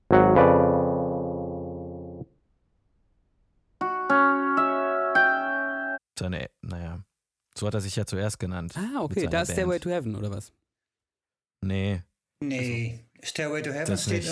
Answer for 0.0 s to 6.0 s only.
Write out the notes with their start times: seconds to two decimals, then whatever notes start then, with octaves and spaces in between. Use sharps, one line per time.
0.11 G#1 F#3 F#5
0.35 F2 C#3 B4 D5
3.81 F#4
4.10 C#4
4.57 E5
5.15 G5